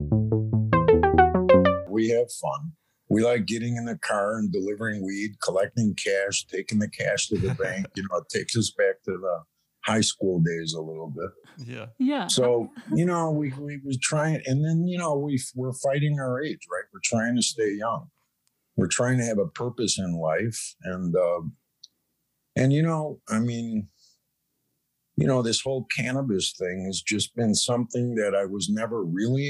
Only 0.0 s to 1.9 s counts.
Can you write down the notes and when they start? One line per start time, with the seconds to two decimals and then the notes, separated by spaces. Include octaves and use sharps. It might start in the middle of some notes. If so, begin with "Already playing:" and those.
Already playing: D2
0.12 A2
0.32 A2
0.53 A2
0.72 E2 C5
0.88 A4
0.93 E2
1.03 G4
1.13 E2 F#4
1.34 F#3
1.49 C5
1.54 F#2
1.65 D5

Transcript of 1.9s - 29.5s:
We have fun. We like getting in the car and delivering weed, collecting cash, taking the cash to the bank. You know, it takes us back to the high school days a little bit. Yeah. Yeah. So, you know, we, we was trying, and then, you know, we, we're fighting our age, right? We're trying to stay young. We're trying to have a purpose in life. And, uh, and, you know, I mean, you know, this whole cannabis thing has just been something that I was never really